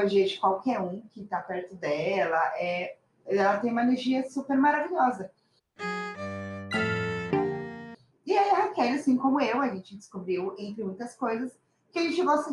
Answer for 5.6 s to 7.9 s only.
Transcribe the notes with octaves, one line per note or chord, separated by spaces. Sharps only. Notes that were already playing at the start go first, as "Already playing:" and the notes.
F#3 G#4
G2 D5
F2 A2 A4 F6 B6
D3 A#3 G4